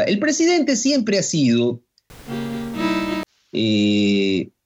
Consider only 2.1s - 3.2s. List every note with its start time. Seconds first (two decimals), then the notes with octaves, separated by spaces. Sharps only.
2.25 C#3 A#3 G4
2.75 G3 D#4 E4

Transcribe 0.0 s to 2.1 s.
El presidente siempre ha sido